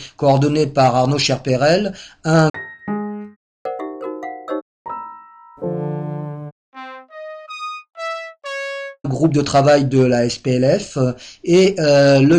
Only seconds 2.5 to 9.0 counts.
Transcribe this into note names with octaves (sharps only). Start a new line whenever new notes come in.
A#6
G#3
A#4 C5 D5 F#5
D#4 F4 G4 E5
D#4 F#4 A#4 C5
F5 F#5
D#4 G4 C5 C#5 D#5 E6
A#5 B5 E6
D3 F3 A4 C5
C4
D#5
D#6
E5
C#5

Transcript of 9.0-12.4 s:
groupe de travail de la SPLF et le